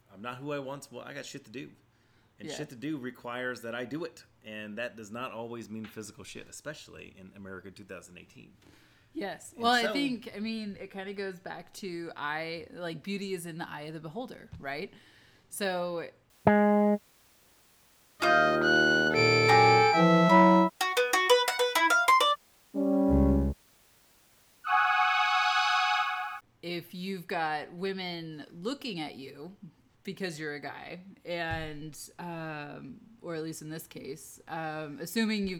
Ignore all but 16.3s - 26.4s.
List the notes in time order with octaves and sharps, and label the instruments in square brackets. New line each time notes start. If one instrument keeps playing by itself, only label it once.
[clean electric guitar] G#3
[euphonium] D#2 [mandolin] F4 G6 [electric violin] D#5
[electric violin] F#6
[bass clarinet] A#2 [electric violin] A4 D7
[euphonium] F#2 [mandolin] G4 G#4 A#5
[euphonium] E3 [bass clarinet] F3 [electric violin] E5
[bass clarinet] F#3 [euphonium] E4 [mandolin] B5
[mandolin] F#4
B3
F#4
B4
F#5
B4
E4
F5
C6
D5
[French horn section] G3 C#4
[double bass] C#2
[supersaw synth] F#5 G#5 C#6 D#6 E6 F#6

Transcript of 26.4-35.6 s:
if you've got women looking at you because you're a guy, and um, or at least in this case, um, assuming you've